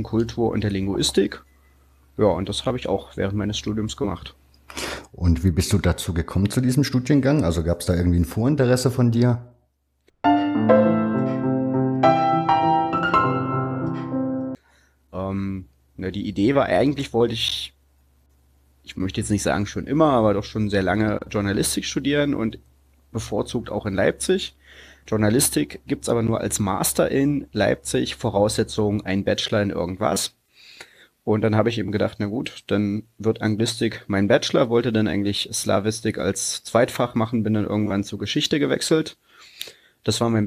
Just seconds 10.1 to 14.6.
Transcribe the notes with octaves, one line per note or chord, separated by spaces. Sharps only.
D4 F5 A5
A2
C5 E5
E3
C3
C3
C3
E3 E5 G5
E3
G5 A#5
E3
F3 E6
F6
C6 E6
C3
C3
E3
C4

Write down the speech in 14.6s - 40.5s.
Ähm, na, die Idee war eigentlich, wollte ich ich möchte jetzt nicht sagen schon immer, aber doch schon sehr lange Journalistik studieren und bevorzugt auch in Leipzig. Journalistik gibt's aber nur als Master in Leipzig, Voraussetzung ein Bachelor in irgendwas. Und dann habe ich eben gedacht, na gut, dann wird Anglistik mein Bachelor, wollte dann eigentlich Slavistik als Zweitfach machen, bin dann irgendwann zur Geschichte gewechselt. Das war mein